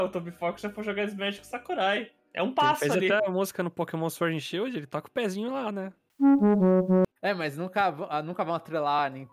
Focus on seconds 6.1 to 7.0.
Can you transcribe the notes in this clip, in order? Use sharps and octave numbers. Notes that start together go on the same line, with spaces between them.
C#4
G#3
F#3
F#3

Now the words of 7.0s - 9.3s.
É, mas nunca, ah, nunca vão atrelar.